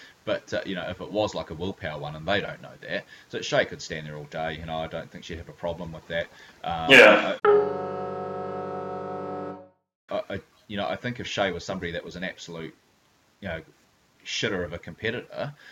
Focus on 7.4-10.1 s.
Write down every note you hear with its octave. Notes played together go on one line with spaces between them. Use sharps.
G2 D3 F#3 G#4